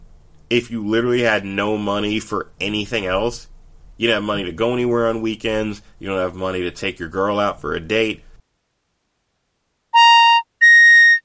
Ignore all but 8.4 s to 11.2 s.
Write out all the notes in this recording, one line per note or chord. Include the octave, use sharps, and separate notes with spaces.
A#5
A#6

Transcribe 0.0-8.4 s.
if you literally had no money for anything else? You don't have money to go anywhere on weekends. You don't have money to take your girl out for a date.